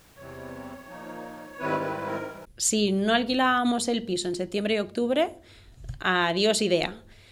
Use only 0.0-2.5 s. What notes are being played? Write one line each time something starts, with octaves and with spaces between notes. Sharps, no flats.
E2 C3 E3 G3 C4 C#5
A#2 F3 A#3 D#4
G#2 D#3 G3 C4 E4 B4
B4
A#4
E3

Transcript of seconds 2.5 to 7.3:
Si no alquilábamos el piso en septiembre y octubre, adiós idea.